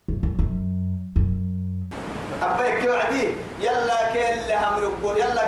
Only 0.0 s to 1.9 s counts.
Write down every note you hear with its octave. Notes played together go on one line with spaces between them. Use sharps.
F#2
F#2
F#2
F#2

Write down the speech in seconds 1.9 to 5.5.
أبيك وعدي يلا كل هم رقول يلا